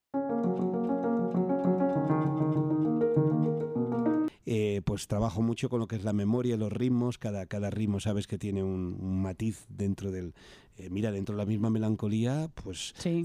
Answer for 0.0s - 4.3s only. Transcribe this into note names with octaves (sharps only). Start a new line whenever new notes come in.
C#4
A#3
F#3
F#3
A#3
C#4
A#3
F#3
F#3
C#4
F#3
C#4
D#3
D#3
D#3
D#3
D#3
D#4
A#3
A#4
D#3
A#3
A#4
A#4
B2
A#3
D#4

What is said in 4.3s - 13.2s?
eh, pues trabajo mucho con lo que es la memoria, los ritmos. Cada, cada ritmo sabes que tiene un, un matiz dentro del. Eh, mira, dentro de la misma melancolía, pues sí.